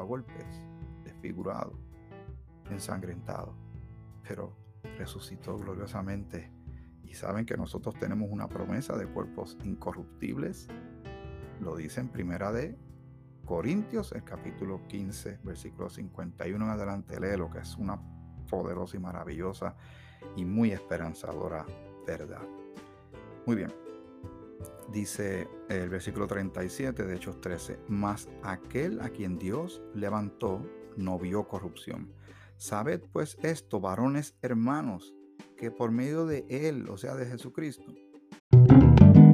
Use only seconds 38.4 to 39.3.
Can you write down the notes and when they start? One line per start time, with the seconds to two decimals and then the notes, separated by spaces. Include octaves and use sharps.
38.53 B2
38.69 E1 C#3 C4 C#4
38.81 D#2 B2
39.01 G2 D3 G3 A3
39.14 D#3 G#3 B3 D4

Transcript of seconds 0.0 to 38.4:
a golpes, desfigurado, ensangrentado, pero resucitó gloriosamente. Y saben que nosotros tenemos una promesa de cuerpos incorruptibles. Lo dice en primera de Corintios, el capítulo 15, versículo 51 en adelante, lee lo que es una poderosa y maravillosa y muy esperanzadora verdad. Muy bien. Dice el versículo 37 de Hechos 13, mas aquel a quien Dios levantó no vio corrupción. Sabed pues esto, varones hermanos, que por medio de Él, o sea, de Jesucristo,